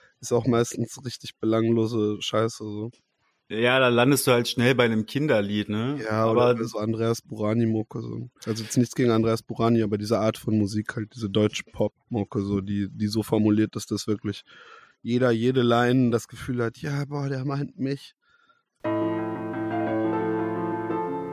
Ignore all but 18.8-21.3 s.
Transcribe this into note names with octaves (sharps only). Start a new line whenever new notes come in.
A2 D#5
F3
A2
A2
A2
A2 F5
D#5
A2 C#5
F3
A4
F3
A2 F4
F3
F3
F3 A4
C#3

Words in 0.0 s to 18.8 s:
ist auch meistens richtig belanglose Scheiße. So. Ja, da landest du halt schnell bei einem Kinderlied, ne? Ja, aber oder so Andreas Burani-Mucke. So. Also jetzt nichts gegen Andreas Burani, aber diese Art von Musik, halt diese deutsche Pop-Mucke, so, die, die so formuliert, dass das wirklich jeder, jede Line das Gefühl hat, ja, boah, der meint mich.